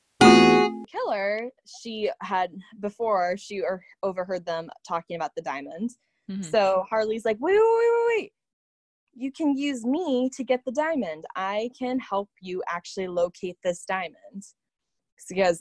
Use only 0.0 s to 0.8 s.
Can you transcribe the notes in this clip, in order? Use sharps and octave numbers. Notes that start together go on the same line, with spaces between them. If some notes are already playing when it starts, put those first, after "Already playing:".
E2 A3 C4 F4 F#4 G#4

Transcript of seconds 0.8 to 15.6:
kill her, she had before she or overheard them talking about the diamond. Mhm. So Harley's like, wait, wait, wait, wait, wait. You can use me to get the diamond. I can help you actually locate this diamond. Because